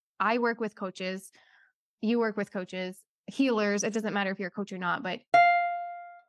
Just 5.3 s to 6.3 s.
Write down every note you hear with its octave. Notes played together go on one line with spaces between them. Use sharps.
F5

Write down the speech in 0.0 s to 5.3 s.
I work with coaches, you work with coaches, healers, it doesn't matter if you're a coach or not, but